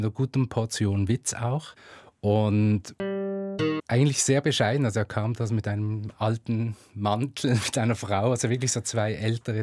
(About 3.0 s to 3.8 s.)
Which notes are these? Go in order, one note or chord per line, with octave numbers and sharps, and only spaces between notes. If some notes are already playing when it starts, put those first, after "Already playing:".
Already playing: G3
D#3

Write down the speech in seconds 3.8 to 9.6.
eigentlich sehr bescheiden. Also er kam das mit einem alten Mantel, mit einer Frau, also wirklich so zwei ältere